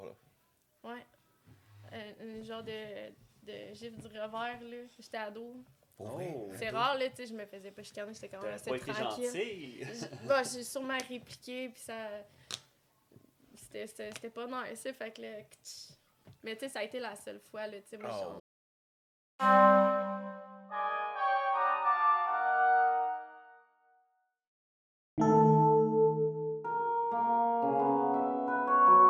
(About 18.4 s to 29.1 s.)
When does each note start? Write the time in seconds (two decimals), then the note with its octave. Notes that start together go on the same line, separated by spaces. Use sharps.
19.41 G3 C4
20.70 G#3 A#3 D5 D#5 G#5 D6
21.15 C#5 G5
21.53 G3 D4 F#5 A#5 D6 D#6
21.83 F#4 F5 A5 D6
22.26 A#3 D#4 A#4 F#5
25.18 D#3 A3 A4
26.64 A#4
27.11 A#3
27.62 C#3
27.79 B3
28.14 E5
28.48 B4
28.67 C#5
28.86 F#3